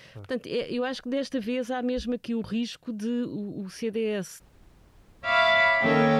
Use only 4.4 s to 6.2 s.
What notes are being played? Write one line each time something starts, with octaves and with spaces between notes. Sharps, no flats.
C#5 E5 F5 B5 D6
D#3 A#3 C#4 A4 C#5 G5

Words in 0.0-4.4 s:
Portanto, é, eu acho que desta vez há mesmo aqui o risco de o, CDS